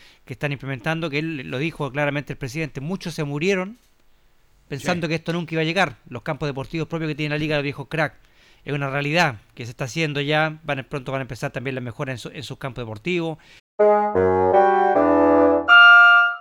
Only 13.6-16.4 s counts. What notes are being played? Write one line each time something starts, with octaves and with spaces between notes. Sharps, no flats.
G#3
F#2
G3 F#4 G5
E2 E3 D4
F5 D6 E6 F6